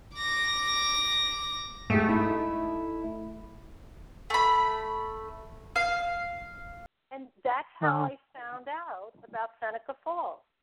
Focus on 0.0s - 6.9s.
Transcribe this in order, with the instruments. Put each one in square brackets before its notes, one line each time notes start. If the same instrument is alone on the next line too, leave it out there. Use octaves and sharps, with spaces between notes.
[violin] D6 A#6
[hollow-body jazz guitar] G#2 G4 [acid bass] A3
[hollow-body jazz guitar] D#4 E4
[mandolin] A3 B5
F5